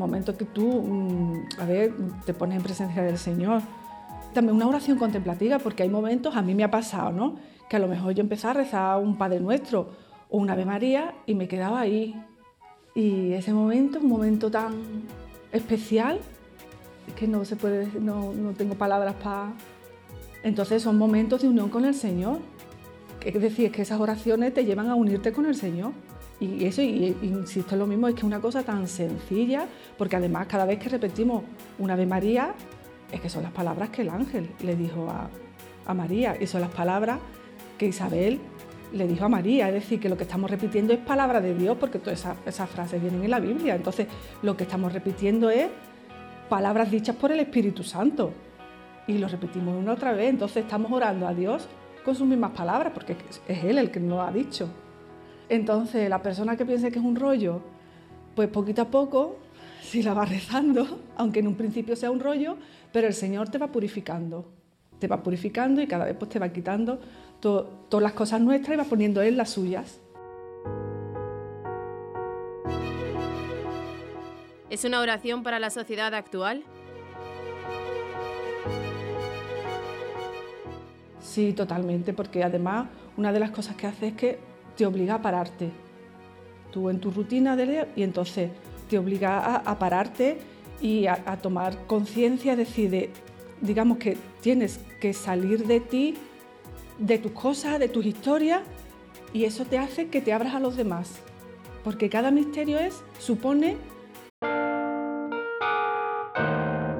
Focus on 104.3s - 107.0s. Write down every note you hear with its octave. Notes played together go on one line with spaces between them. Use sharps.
A#3 D4 F5
A#4
G#4 A#4 F#5 D6 D#6
D#2 A2 A#3 D#4 C5 F#5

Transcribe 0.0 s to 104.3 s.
momento que tú, mm, a ver, te pones en presencia del Señor, también una oración contemplativa, porque hay momentos, a mí me ha pasado, ¿no? Que a lo mejor yo empezaba a rezar un Padre Nuestro o un Ave María y me quedaba ahí. Y ese momento, un momento tan especial, que no se puede, no, no tengo palabras para. Entonces son momentos de unión con el Señor. Es decir, que esas oraciones te llevan a unirte con el Señor. Y eso, y, insisto lo mismo, es que es una cosa tan sencilla, porque además cada vez que repetimos un Ave María, es que son las palabras que el ángel le dijo a, María y son las palabras que Isabel le dijo a María, es decir, que lo que estamos repitiendo es palabra de Dios, porque todas esas, frases vienen en la Biblia. Entonces, lo que estamos repitiendo es palabras dichas por el Espíritu Santo. Y lo repetimos una otra vez. Entonces, estamos orando a Dios con sus mismas palabras, porque es Él el que nos ha dicho. Entonces, la persona que piense que es un rollo, pues poquito a poco si la vas rezando, aunque en un principio sea un rollo, pero el Señor te va purificando, te va purificando y cada vez pues, te va quitando todas las cosas nuestras y va poniendo Él las suyas. ¿Es una oración para la sociedad actual? Sí, totalmente, porque además una de las cosas que hace es que te obliga a pararte. Tú en tu rutina de leer y entonces te obliga a, pararte y a, tomar conciencia, decide, digamos que tienes que salir de ti, de tus cosas, de tus historias, y eso te hace que te abras a los demás, porque cada misterio es, supone